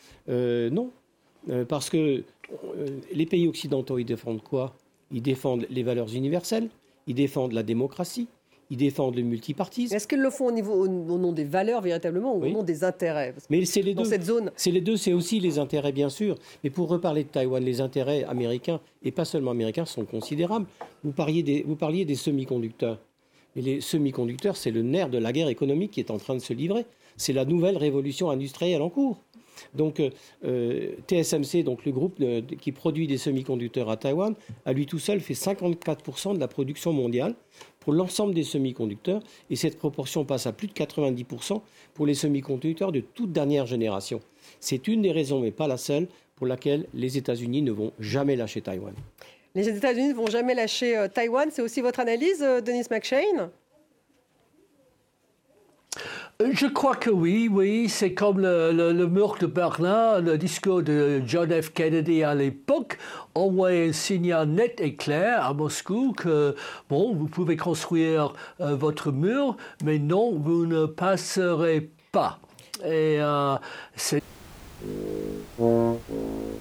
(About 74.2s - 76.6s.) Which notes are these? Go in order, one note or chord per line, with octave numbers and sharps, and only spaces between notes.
G#1
A#2
A1